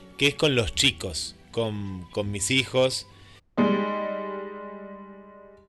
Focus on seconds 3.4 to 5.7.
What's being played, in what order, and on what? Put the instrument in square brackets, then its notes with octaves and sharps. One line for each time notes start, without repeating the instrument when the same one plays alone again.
[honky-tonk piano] G3 G#3 D#4